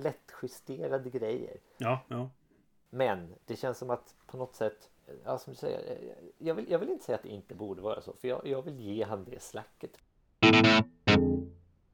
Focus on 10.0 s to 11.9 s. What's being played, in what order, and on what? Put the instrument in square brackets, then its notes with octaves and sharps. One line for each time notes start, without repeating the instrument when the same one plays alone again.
[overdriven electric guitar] A2 [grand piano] E3 B3 E4 A4
[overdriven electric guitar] A2
A2
[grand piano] F2 D3 G#3 [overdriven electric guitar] G#2